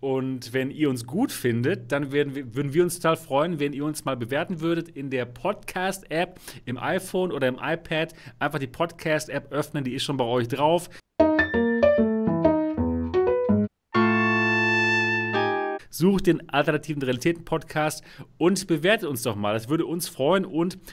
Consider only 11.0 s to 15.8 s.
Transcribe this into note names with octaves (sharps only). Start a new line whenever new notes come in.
D#4
A6
A#3
D5
A3
E3
D#4
E2
F#4
B4
G#2
A2 F4 A5 C#6
D#4 G4 G#5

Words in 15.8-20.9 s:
Sucht den Alternativen Realitäten-Podcast und bewertet uns doch mal. Das würde uns freuen und